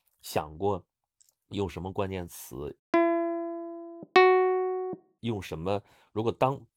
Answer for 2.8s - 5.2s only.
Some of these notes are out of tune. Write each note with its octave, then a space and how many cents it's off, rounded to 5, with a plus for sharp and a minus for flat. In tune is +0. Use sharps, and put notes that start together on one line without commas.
E4 +40
F#4 +0